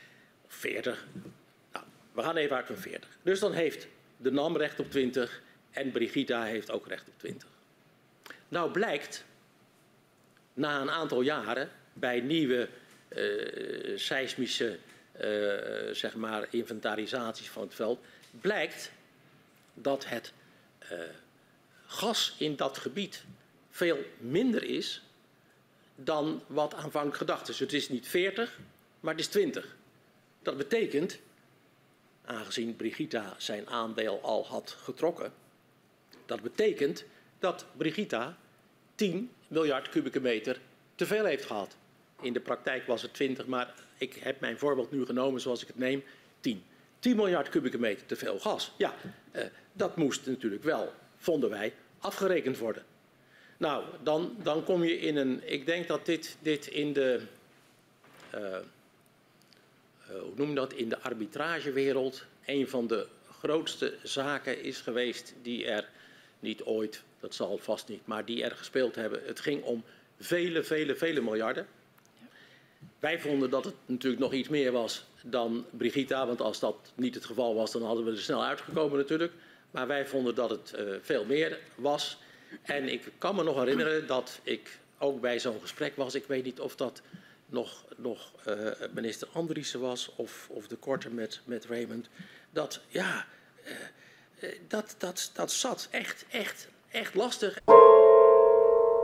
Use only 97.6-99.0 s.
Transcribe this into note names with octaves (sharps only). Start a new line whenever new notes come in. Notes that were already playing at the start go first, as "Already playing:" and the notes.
A3 A#4 C5 C#5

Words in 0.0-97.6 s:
Of 40. Nou, we gaan even uit van 40. Dus dan heeft de NAM recht op 20 en Brigitta heeft ook recht op 20. Nou blijkt, na een aantal jaren, bij nieuwe uh, seismische uh, zeg maar inventarisaties van het veld, blijkt dat het uh, gas in dat gebied veel minder is dan wat aanvankelijk gedacht is. Het is niet 40, maar het is 20. Dat betekent, aangezien Brigitta zijn aandeel al had getrokken. Dat betekent dat Brigitta 10 miljard kubieke meter te veel heeft gehad. In de praktijk was het 20, maar ik heb mijn voorbeeld nu genomen zoals ik het neem, 10. 10 miljard kubieke meter te veel gas. Ja, uh, dat moest natuurlijk wel, vonden wij, afgerekend worden. Nou, dan, dan kom je in een. Ik denk dat dit, dit in de. Uh, uh, hoe noem je dat? In de arbitragewereld een van de grootste zaken is geweest die er niet ooit, dat zal vast niet, maar die er gespeeld hebben. Het ging om vele, vele, vele miljarden. Wij vonden dat het natuurlijk nog iets meer was dan Brigitta, want als dat niet het geval was, dan hadden we er snel uitgekomen natuurlijk. Maar wij vonden dat het uh, veel meer was. En ik kan me nog herinneren dat ik ook bij zo'n gesprek was. Ik weet niet of dat nog, nog uh, minister Andriessen was of, of de korte met, met Raymond. Dat, ja, uh, dat, dat, dat zat echt, echt, echt lastig.